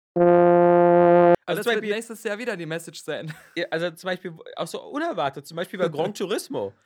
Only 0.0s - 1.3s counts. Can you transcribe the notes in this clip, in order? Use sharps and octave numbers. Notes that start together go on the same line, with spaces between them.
F3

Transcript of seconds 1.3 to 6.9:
Also Also das zum wird Beispiel, nächstes Jahr wieder die Message sein. Ja, also zum Beispiel auch so unerwartet, zum Beispiel bei Gran Turismo.